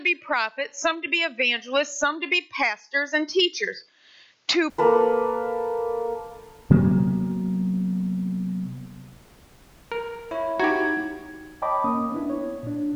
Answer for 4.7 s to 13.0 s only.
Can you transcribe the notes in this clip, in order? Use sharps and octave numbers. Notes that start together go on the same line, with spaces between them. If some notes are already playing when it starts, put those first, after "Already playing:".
A#3 A4 B4
C3 F#3 A#3 B3
A#4
E4 C#5
D#4 F#4 G4 A#5 G#6
C#5 D#5 G5 A5 B5 D6
A#3 C#4 D#6
B3 D4 E4
C#5
A#2 D4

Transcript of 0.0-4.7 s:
be prophets, some to be evangelists, some to be pastors and teachers, to